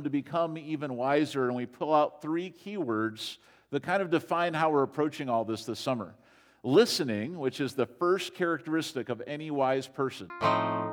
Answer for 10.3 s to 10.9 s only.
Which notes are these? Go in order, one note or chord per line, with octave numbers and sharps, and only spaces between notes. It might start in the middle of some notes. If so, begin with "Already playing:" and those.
Already playing: F4
A2 F3 A3 C4 D#4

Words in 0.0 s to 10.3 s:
to become even wiser. And we pull out three keywords that kind of define how we're approaching all this this summer. Listening, which is the first characteristic of any wise person.